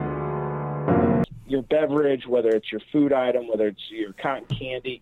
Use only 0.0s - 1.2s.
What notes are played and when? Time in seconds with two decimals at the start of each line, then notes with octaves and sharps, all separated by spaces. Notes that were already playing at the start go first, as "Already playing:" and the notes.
Already playing: D2 D3 F3 G#3 B3
0.88 F1 F2 D3 F#3 A#3